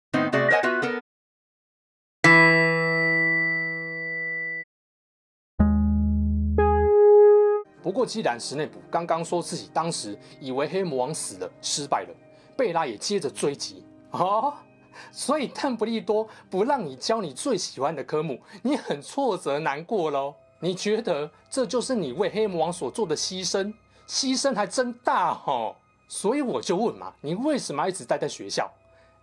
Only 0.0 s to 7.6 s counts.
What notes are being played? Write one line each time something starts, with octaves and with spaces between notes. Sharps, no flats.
A2 D#3 B3 C4 D#4 C5
C3 A3 F#4 G#4 D5 E5
A#4 C5 C#5 D#5 F#5 G#5
B3 F4 F#4 B4 E5
B3 A4 A#4
E3 B6
D#2 G#3
G#4